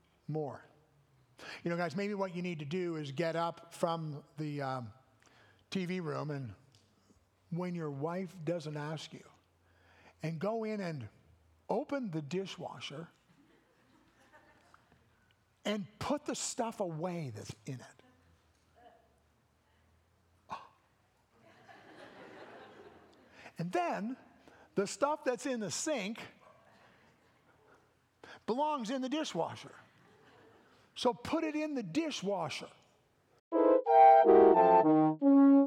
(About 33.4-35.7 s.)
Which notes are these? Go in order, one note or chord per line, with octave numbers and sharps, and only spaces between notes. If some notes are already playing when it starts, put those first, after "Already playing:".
D#4 E4 G#4 A4 B4 C5
A#4 E5 G5
G#3 A#3 E4 F#4 G4 A#4
F#2 F3 A4 E5 G5 A5
D#3
C#4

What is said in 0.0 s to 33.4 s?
more. You know, guys, maybe what you need to do is get up from the um, TV room and when your wife doesn't ask you, and go in and open the dishwasher and put the stuff away that's in it. Oh. And then the stuff that's in the sink belongs in the dishwasher. So put it in the dishwasher